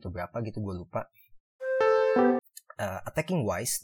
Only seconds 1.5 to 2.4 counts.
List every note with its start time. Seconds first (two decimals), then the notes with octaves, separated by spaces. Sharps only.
1.60 C5
1.81 A4
2.16 B3 G4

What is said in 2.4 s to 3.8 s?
Uh, attacking wise